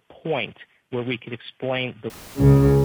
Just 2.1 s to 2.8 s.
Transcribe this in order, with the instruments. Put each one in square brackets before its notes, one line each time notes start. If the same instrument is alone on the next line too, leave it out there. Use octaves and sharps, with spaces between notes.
[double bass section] C#2 C#3